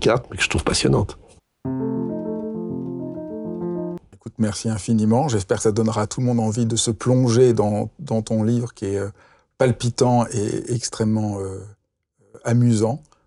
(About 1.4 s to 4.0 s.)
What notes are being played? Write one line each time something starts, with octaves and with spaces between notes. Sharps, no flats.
C3
A3
F3
D#4
A3
A3
F3
C3
F3
D#4
D#4
A3
F3
F3
D#4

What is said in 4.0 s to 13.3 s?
Écoute, merci infiniment. J'espère que ça donnera à tout le monde envie de se plonger dans, dans ton livre qui est euh, palpitant et extrêmement euh, amusant.